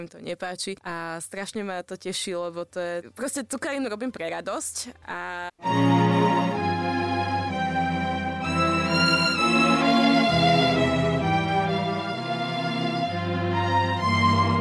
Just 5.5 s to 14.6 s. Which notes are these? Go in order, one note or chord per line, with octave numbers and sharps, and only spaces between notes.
A#2 F3 G#3 C#4 F4 A#5
A#5
G2 F3 C4 F4 G#5
F2 E3 G3 C4 G5
F2 E3 G3 C4 E4 E6
F6
E3 A#3 C#4 F4 E6
F5
E2 C3 E3 G#3
E5
G#2 E3 G3 G5
F5
C3 E3 A#3 F4
G2 F3 C4 F4
A#5
G2 E3 A#3 C6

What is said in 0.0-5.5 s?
im to nepáči a strašne ma to teší, lebo to je... Proste cukarinu robím pre radosť a